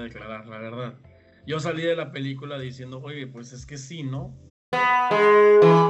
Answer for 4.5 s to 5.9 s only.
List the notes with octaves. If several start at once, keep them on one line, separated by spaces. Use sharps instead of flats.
B3
G#3
E3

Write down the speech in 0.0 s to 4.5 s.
declarar, la verdad. Yo salí de la película diciendo, oye, pues es que sí, ¿no?